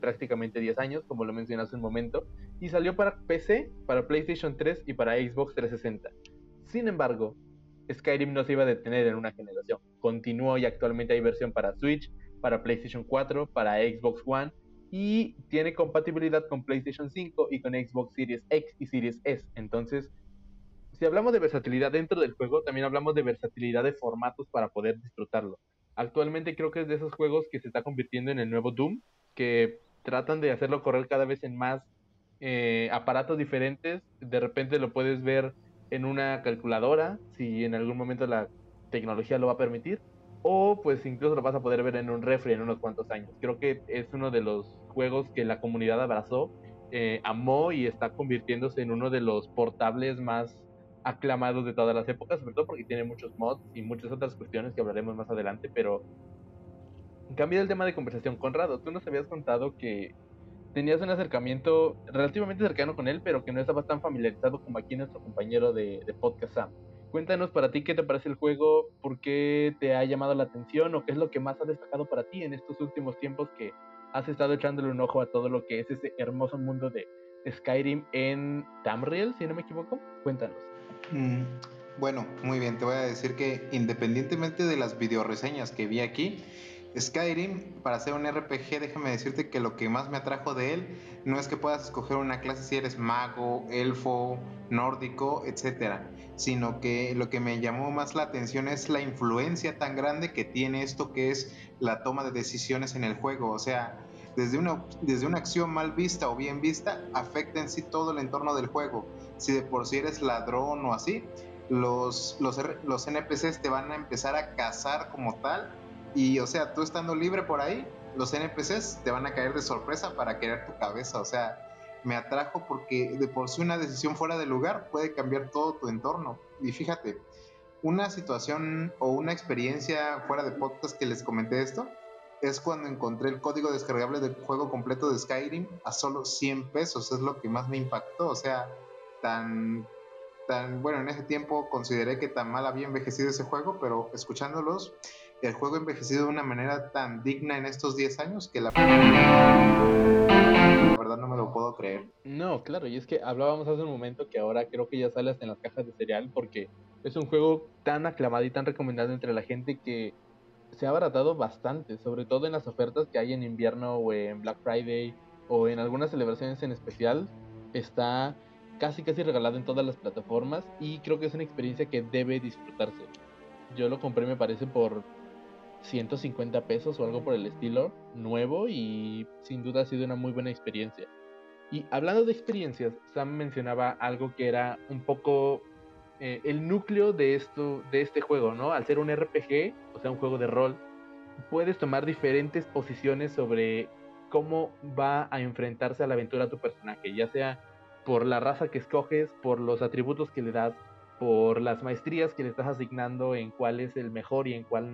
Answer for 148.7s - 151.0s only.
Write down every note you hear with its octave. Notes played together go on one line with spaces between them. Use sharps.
E3 C4
C3
A2 C3
D3
C4
A2
A3
A3
G3 F4
F3 C4
E3